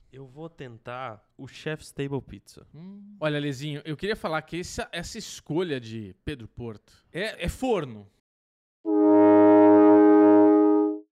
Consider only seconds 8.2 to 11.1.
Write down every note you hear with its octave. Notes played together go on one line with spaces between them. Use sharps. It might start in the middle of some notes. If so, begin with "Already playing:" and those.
D#4 G#4